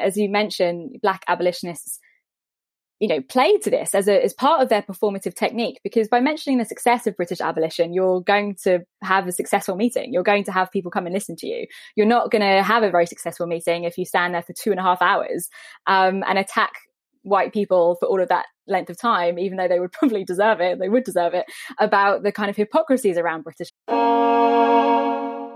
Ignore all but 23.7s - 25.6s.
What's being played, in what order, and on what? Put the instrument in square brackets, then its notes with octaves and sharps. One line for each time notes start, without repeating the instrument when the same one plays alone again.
[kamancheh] A#3 C#4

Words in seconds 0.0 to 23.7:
as you mentioned, Black abolitionists, you know, played to this as a as part of their performative technique because by mentioning the success of British abolition, you're going to have a successful meeting. You're going to have people come and listen to you. You're not going to have a very successful meeting if you stand there for two and a half hours um, and attack white people for all of that length of time, even though they would probably deserve it, they would deserve it, about the kind of hypocrisies around British